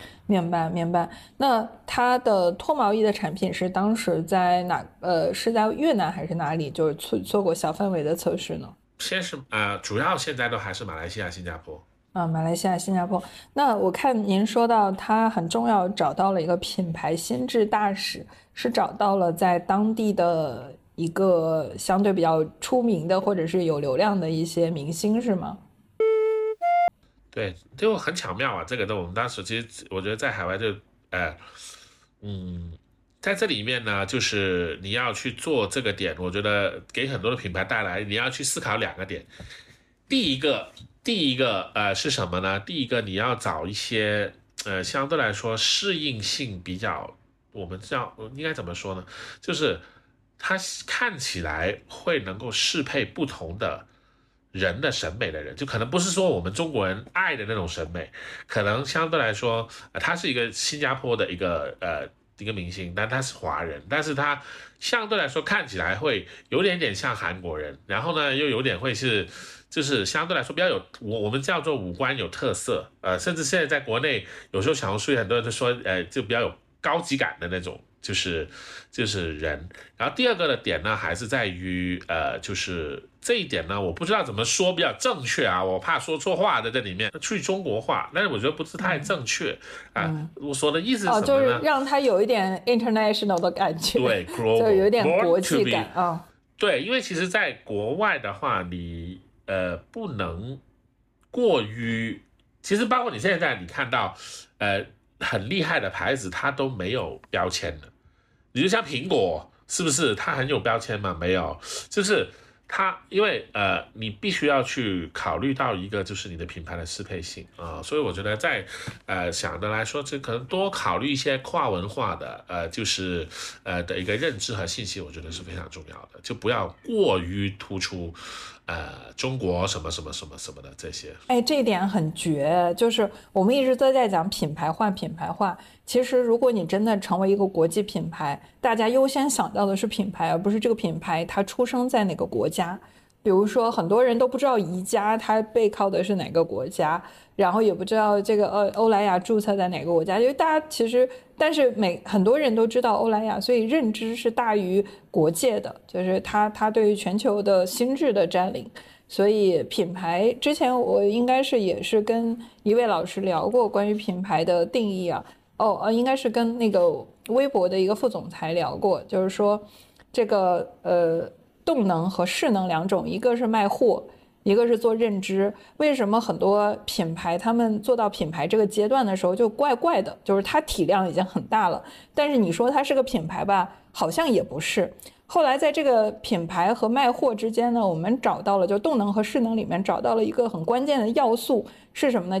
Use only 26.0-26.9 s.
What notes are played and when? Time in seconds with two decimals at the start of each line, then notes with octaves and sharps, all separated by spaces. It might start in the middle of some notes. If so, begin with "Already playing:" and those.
Already playing: A4
26.61 F5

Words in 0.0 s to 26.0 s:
明白明白。那它的脱毛仪的产品是当时在哪？呃，是在越南还是哪里？就是做做过小范围的测试呢？先是呃，主要现在都还是马来西亚、新加坡。啊，马来西亚、新加坡。那我看您说到它很重要，找到了一个品牌心智大使，是找到了在当地的一个相对比较出名的或者是有流量的一些明星，是吗？